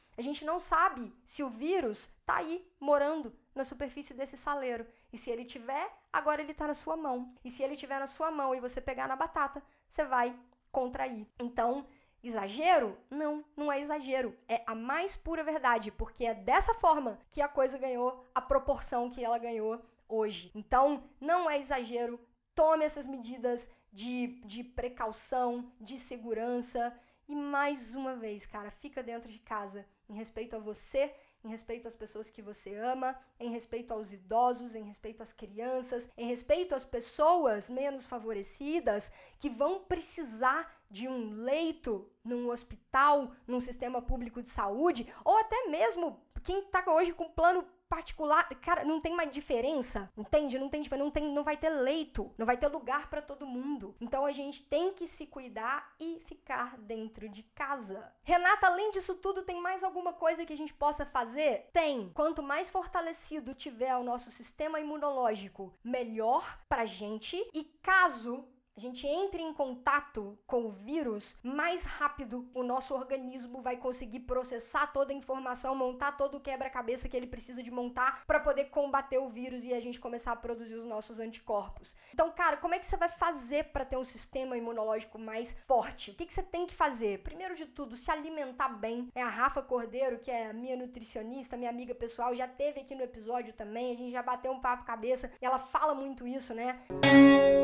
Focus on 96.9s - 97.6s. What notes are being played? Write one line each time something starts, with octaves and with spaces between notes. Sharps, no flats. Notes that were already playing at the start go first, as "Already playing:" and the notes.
Already playing: C#3 F#3
C#4